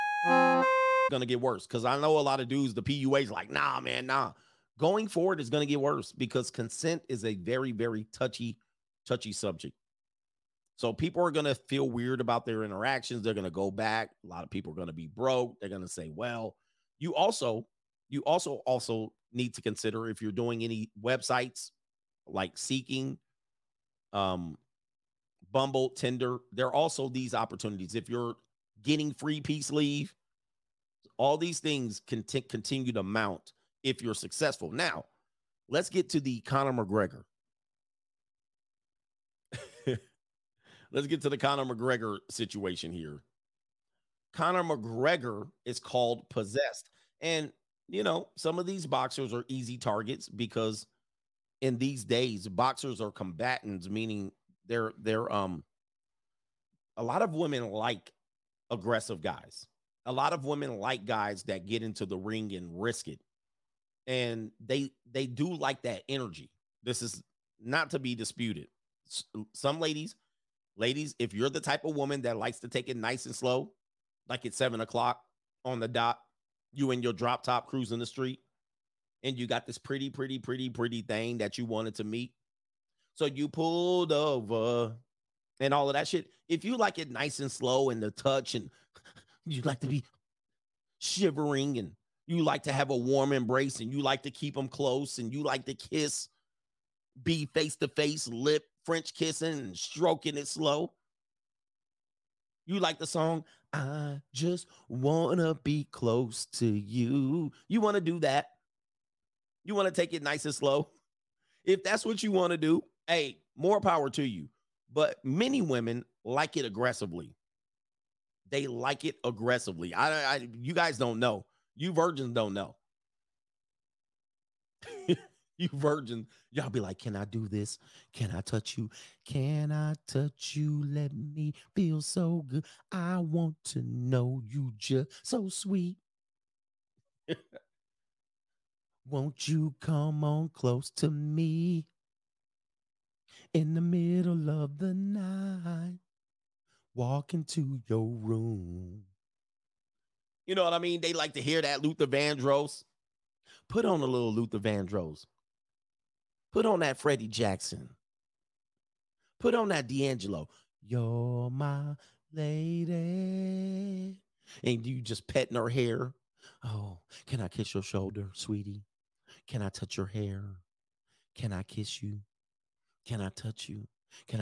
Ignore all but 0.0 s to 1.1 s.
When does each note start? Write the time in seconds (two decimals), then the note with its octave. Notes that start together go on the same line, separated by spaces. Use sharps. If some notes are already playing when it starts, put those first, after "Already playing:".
Already playing: G#5
0.24 F3 C4
0.61 C5